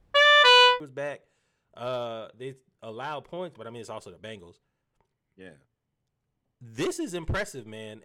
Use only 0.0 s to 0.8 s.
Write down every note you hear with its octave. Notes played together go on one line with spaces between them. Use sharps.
D5
B4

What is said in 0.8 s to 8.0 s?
was back. Uh, they allow points, but I mean it's also the Bengals. Yeah, This is impressive, man.